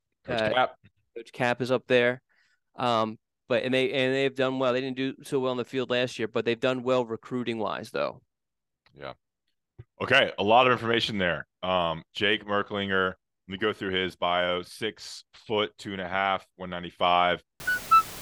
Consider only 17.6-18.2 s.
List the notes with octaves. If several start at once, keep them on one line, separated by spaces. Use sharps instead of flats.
F#6
E6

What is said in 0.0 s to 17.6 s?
coach uh, Kap. Coach Kap is up there. Um, but and they and they've done well. They didn't do so well in the field last year, but they've done well recruiting wise, though. Yeah. Okay, a lot of information there. Um, Jake Merklinger. Let me go through his bio. Six foot, two and a half, one ninety five.